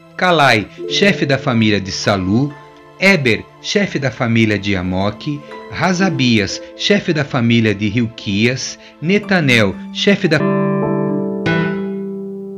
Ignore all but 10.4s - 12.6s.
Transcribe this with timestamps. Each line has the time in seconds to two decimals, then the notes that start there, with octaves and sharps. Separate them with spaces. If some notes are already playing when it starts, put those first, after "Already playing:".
Already playing: D3 G3 E4 A4 D5
10.82 G3 E4 A4 D5
11.46 E3 G3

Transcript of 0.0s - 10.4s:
Calai, chefe da família de Salu, Eber, chefe da família de Amoque, Razabias, chefe da família de Rilquias, Netanel, chefe da